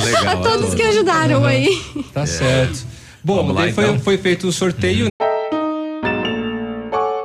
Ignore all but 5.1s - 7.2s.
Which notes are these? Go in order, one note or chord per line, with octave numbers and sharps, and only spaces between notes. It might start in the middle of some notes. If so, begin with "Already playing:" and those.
A4 D#5 E5 G5 A#5
D#4
B1 G#2 A6 E7
A#1 A3 F7
A4 C#5 F#5 G#5 C#6 D6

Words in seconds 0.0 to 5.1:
legal, a todos que ajudaram uhum. aí. Tá certo. Bom, lá, foi, então. foi, feito o sorteio, uhum.